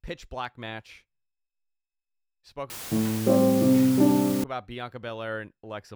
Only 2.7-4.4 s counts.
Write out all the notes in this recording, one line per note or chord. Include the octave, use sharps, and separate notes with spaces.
A2
G3 C4 G4 C5
C3
G3 D4